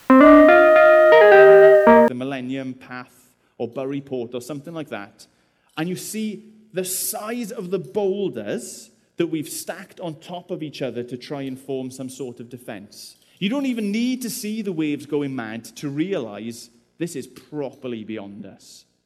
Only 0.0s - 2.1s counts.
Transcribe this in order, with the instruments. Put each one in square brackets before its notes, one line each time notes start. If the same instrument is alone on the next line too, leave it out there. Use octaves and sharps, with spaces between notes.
[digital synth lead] C4
[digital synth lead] D4 [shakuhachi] D#5
[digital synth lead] F4
F4
A#4
G#4
G4
A#3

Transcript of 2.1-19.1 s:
the Millennium Path or Burry Port or something like that, and you see the size of the boulders that we've stacked on top of each other to try and form some sort of defense. You don't even need to see the waves going mad to realize this is properly beyond us.